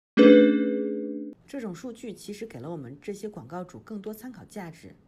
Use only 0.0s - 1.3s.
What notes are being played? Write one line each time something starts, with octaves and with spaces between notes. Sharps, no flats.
A3 C#4 D4 G#4 B4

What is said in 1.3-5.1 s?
这种数据其实给了我们这些广告主更多参考价值。